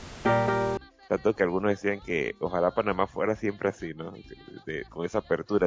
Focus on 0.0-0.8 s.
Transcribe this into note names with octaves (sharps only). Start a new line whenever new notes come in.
A#2 G3 G4 A#4
G4 A#4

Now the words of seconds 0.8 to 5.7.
Tanto que algunos decían que ojalá Panamá fuera siempre así, ¿no? con esa apertura.